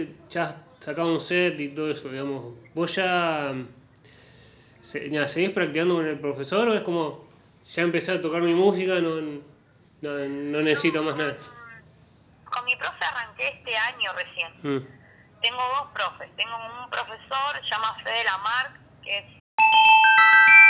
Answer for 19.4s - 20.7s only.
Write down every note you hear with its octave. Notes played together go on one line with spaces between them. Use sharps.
A5 E7
A5 G7
A5 E7
G6
E6 B6
G6
G6 D7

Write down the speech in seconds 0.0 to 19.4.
ya sacamos un set y todo eso, digamos, vos ya, ya seguís practicando con el profesor o es como, ya empecé a tocar mi música, no, no, no necesito más nada. Con mi profe arranqué este año recién. Mm. Tengo dos profes, tengo un profesor, se llama Fede Lamarck, que es,